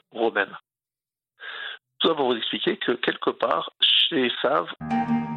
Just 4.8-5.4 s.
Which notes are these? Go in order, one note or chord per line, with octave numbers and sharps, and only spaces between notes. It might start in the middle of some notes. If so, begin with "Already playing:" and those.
Already playing: D#2
A#3 G5
A#3